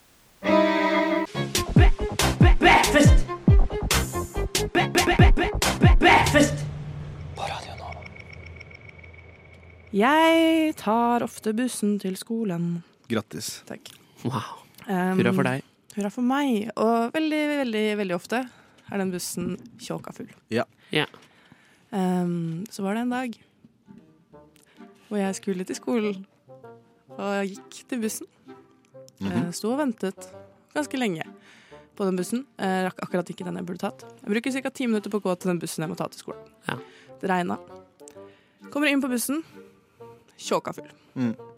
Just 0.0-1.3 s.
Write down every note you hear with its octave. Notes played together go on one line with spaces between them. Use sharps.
G3 D#4 E4